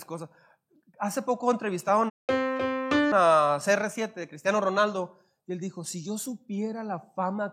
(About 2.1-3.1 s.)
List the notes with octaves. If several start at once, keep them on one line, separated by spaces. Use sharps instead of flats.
C4
C4
D4